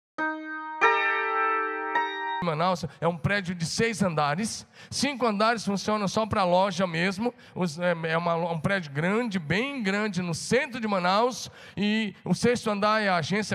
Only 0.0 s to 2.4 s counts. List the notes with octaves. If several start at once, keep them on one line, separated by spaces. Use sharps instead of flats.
D#4
G4 A4 A#5
A#5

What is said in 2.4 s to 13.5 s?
Manaus. É um prédio de seis andares. Cinco andares funcionam só para loja mesmo. É, é uma, um prédio grande, bem grande, no centro de Manaus. E o sexto andar é a agência